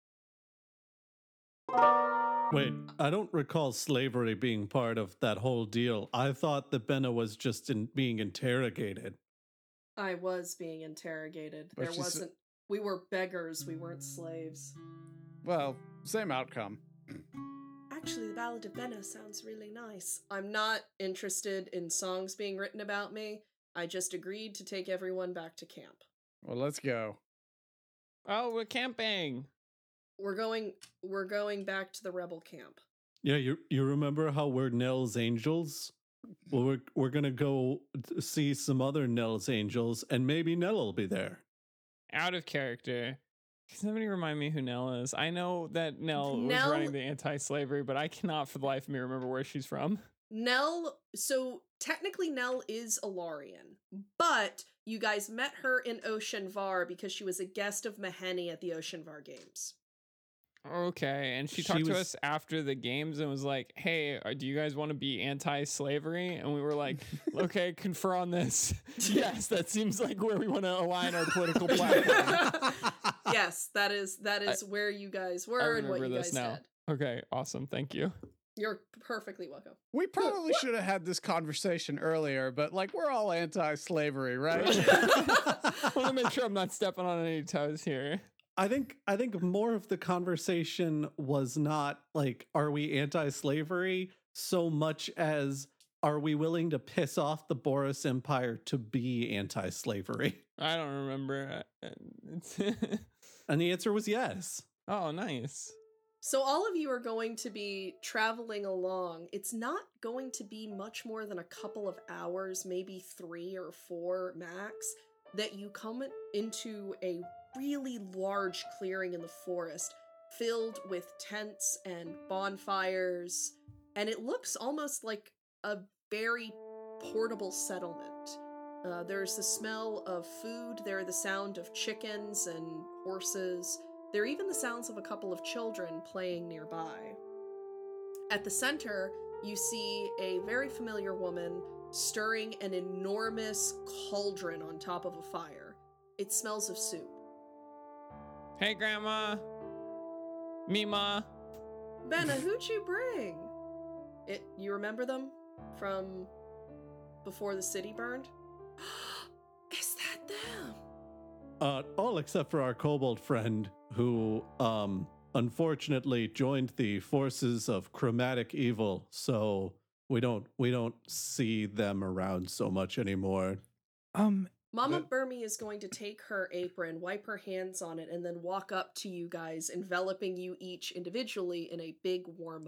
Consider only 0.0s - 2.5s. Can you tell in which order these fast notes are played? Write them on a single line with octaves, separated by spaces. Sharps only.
C5 B3 A#4 D5